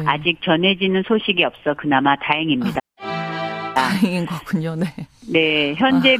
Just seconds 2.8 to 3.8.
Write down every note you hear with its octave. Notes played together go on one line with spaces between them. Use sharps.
A2 E3 E4 G4
E4 G4